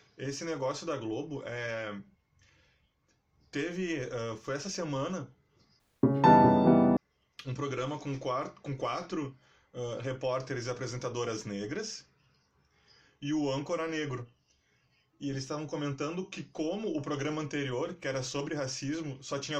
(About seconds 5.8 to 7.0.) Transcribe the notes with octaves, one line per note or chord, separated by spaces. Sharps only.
C#3
E3 G3 B3 D#4 A5
C#3
E3 G3 B3 D#4